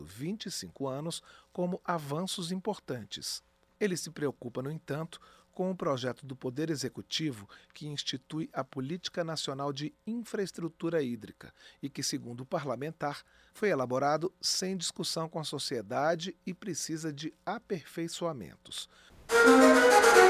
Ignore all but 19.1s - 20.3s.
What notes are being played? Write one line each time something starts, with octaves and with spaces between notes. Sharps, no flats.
A#4
C4
D#5
B4
G#5
A#4
F#4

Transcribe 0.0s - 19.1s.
25 anos, como avanços importantes. Ele se preocupa, no entanto, com o projeto do Poder Executivo que institui a Política Nacional de Infraestrutura Hídrica e que, segundo o parlamentar, foi elaborado sem discussão com a sociedade e precisa de aperfeiçoamentos.